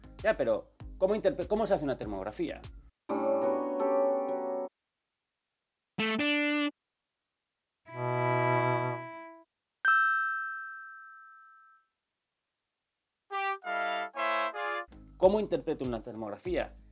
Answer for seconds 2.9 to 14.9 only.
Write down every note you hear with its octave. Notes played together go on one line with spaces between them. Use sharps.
A2 G3 C#4 D4
B3 F#4 C#5 A#5
C#4 G4 A4
F#3
A3
D4
B2 E4
E6 G6
G4
G3 E4 A4 D#5 F5
A#3 E4 C5 C#5 E5 G#5
F4 G#4 D5